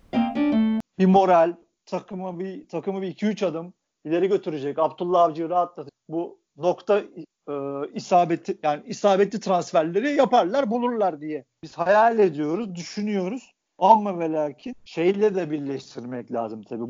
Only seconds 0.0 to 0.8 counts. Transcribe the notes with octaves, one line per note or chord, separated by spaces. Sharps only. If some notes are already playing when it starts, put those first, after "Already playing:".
A#3 C4 D#5 F5
C#4 D4
A3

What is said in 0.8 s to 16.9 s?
bir moral, takımı bir takımı bir 2-3 adım ileri götürecek. Abdullah Avcı'yı rahatlatacak. Bu nokta e, isabeti yani isabetli transferleri yaparlar, bulurlar diye. Biz hayal ediyoruz, düşünüyoruz. Ama ve lakin şeyle de birleştirmek lazım tabii.